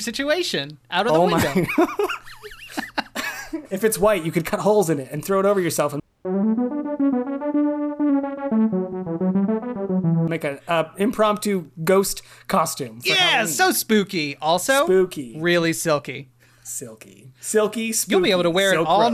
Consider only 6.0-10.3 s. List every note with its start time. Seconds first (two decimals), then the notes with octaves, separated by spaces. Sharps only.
6.25 F#3
6.34 G3
6.43 A3
6.57 B3
6.71 D4
6.85 D4
6.99 C#4
7.12 B3
7.26 C#4
7.41 D4
7.54 D4
8.00 D4
8.09 C#4
8.23 C#4
8.37 C#4
8.51 A3
8.72 F#3
8.92 F#3
9.06 E3
9.20 F#3
9.35 G3
9.48 A3
9.62 B3
9.75 G3
9.89 F#3
10.04 E3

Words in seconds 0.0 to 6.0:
situation out of the Oh window. if it's white, you could cut holes in it and throw it over yourself and